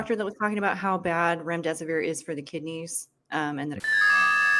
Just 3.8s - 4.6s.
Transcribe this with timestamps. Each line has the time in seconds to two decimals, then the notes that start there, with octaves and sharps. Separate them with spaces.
3.84 A6
3.93 G#6
4.01 D#6
4.10 D6
4.18 D#6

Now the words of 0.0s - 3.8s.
doctor that was talking about how bad remdesivir is for the kidneys um, and that